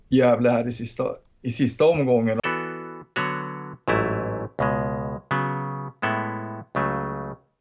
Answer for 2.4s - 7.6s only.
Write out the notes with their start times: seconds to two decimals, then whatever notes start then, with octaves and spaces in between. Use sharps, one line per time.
2.44 E3 B3 F#4 A4 D5
3.16 D3 F#3 B3 F#4 C#5
3.88 A1 G#2 F#3 A3 E4
4.59 C#2 B2 G#3
5.31 C#3 F#3 B3
6.02 A2 G#3 B3 E4 A4
6.75 C#2 C#3 F#3 A3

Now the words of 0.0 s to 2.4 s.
Gävle här i sista, i sista omgången